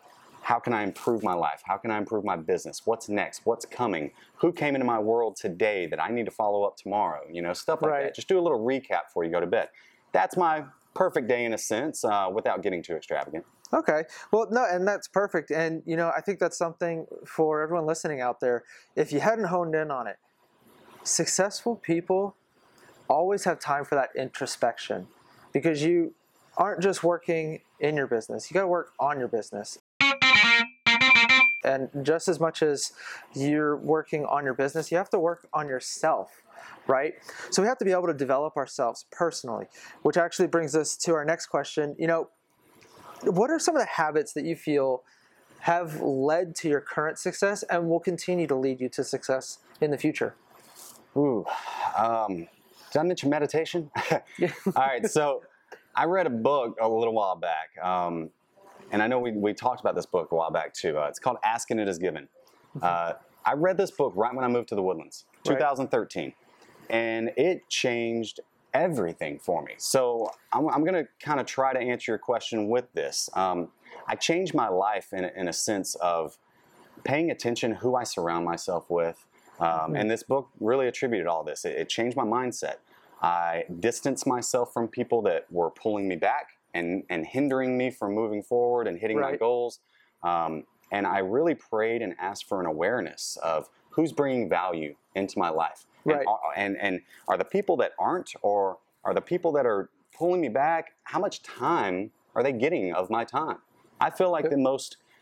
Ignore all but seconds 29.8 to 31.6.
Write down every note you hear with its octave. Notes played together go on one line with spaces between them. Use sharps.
C#4
C4
G#3
A#3
A#3
C4
A#3
C4